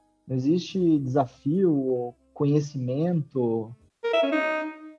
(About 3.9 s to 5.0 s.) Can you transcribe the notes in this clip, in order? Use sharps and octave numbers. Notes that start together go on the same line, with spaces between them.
A#4
E5
C#4
D#4